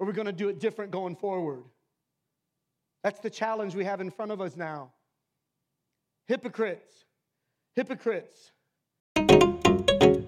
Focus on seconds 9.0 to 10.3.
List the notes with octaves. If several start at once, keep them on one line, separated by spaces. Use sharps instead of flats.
D#4
C#3 F#3 C#4 D#4
F4
F#2 F4
C#5
C#3 F#3 C#4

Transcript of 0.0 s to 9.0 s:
are we going to do it different going forward? That's the challenge we have in front of us now. Hypocrites. Hypocrites.